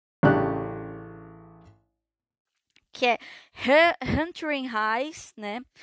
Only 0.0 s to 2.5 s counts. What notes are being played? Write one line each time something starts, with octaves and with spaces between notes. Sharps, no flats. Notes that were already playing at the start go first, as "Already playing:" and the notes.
A1 C#3 D4 G4 F#6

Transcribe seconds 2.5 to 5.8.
que é Huntering Highs, né?